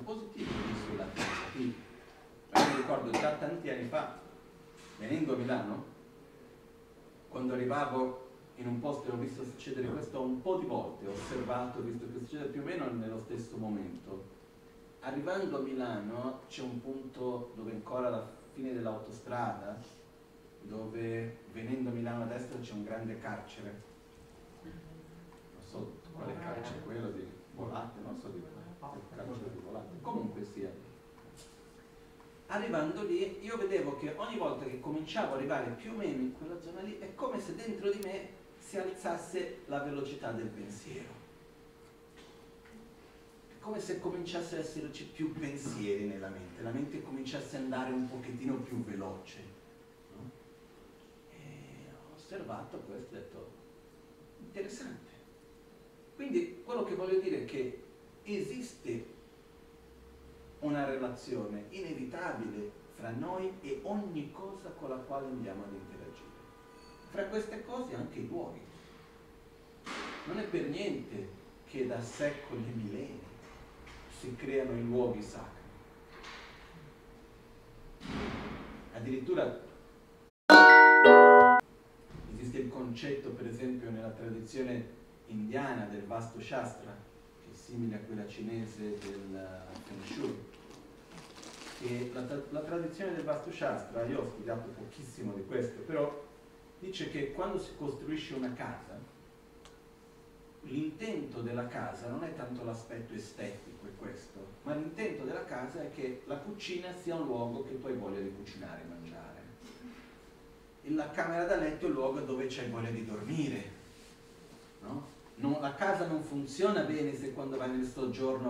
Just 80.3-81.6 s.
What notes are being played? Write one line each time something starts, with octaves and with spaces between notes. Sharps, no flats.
D#4 F#4 A#4 F#6
B6
B3 G#4 B4 D5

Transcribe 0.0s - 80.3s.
positivi e i suoi lati negativi. Io mi ricordo già tanti anni fa, venendo a Milano, quando arrivavo in un posto e ho visto succedere questo un po' di volte, ho osservato, visto che succede più o meno nello stesso momento, arrivando a Milano c'è un punto dove ancora alla fine dell'autostrada, dove venendo a Milano a destra c'è un grande carcere. Non so quale carcere, quello di Volate, non so di carcere di Volate. Comunque sia. Arrivando lì io vedevo che ogni volta che cominciavo ad arrivare più o meno in quella zona lì è come se dentro di me si alzasse la velocità del pensiero come se cominciasse ad esserci più pensieri nella mente, la mente cominciasse ad andare un pochettino più veloce. No? E ho osservato questo e ho detto, interessante. Quindi quello che voglio dire è che esiste una relazione inevitabile fra noi e ogni cosa con la quale andiamo ad interagire. Fra queste cose anche i luoghi. Non è per niente che da secoli e millenni si creano i luoghi sacri. Addirittura